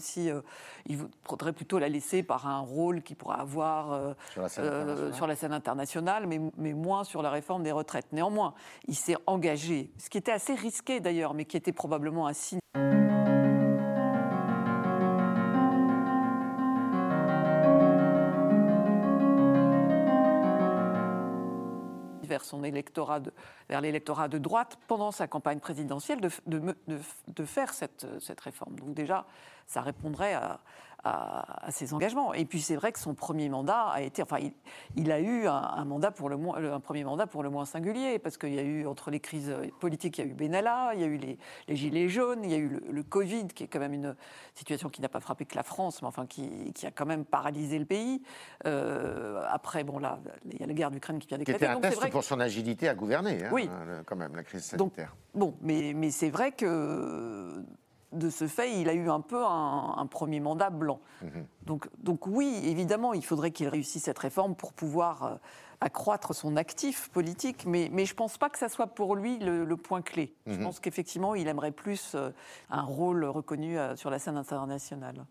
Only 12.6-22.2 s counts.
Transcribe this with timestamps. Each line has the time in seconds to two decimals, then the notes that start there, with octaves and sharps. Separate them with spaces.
12.74 C#3
12.91 G#3
13.09 C#3
13.26 C#3
13.44 G#3
13.60 G#3
13.78 C#3
13.95 C4
14.13 A#2
14.31 F#3
14.48 A#2
14.66 A#2
14.84 F#3
15.01 F#3
15.18 A#2
15.36 A#2
15.54 C4
15.71 C4
15.88 A#2
16.06 C4
16.23 A#2
16.41 A#2
16.58 C4
16.75 A#2
16.92 F#3
17.10 D#3
17.28 D#3
17.45 D#3
17.63 C#4
17.80 F#3
17.98 D#3
18.15 D#3
18.32 C#4
18.50 G#3
18.68 F3
18.85 G#3
19.03 C#4
19.20 C#4
19.37 C#3
19.54 F3
19.72 D#4
19.90 D#4
20.07 C4
20.24 D#4
20.43 F#3
20.59 F#3
20.77 A#2
20.94 A#2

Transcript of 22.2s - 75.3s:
vers son électorat, vers l'électorat de droite pendant sa campagne présidentielle, de, faire cette réforme. Donc déjà, ça répondrait à, à- à ses engagements. Et puis c'est vrai que son premier mandat a été, enfin, il, il a eu un, un mandat pour le moins, un premier mandat pour le moins singulier, parce qu'il y a eu entre les crises politiques, il y a eu Benalla, il y a eu les, les gilets jaunes, il y a eu le, le Covid, qui est quand même une situation qui n'a pas frappé que la France, mais enfin qui, qui a quand même paralysé le pays. Euh, après, bon là, il y a la guerre d'Ukraine qui vient d'éclater. était un Donc test vrai que- pour son agilité à gouverner, hein, Oui. quand même, la crise donc, sanitaire. bon, mais, mais c'est vrai que de ce fait, il a eu un peu un, un premier mandat blanc. Mhm. Donc, donc oui, évidemment, il faudrait qu'il réussisse cette réforme pour pouvoir euh, accroître son actif politique, mais, mais je ne pense pas que ça soit pour lui le, le point clé. Je Mhm. pense qu'effectivement, il aimerait plus euh, un rôle reconnu euh, sur la scène internationale.